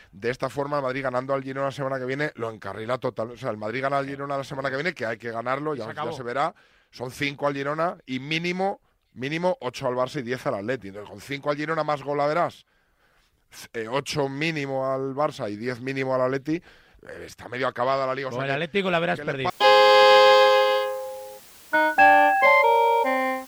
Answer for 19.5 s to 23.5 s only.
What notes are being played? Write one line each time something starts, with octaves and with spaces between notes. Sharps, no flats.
G#4 C5
D#4 F#6
D4 G5 G#6 E7
C#5 D5 A5 C6
A#4
C4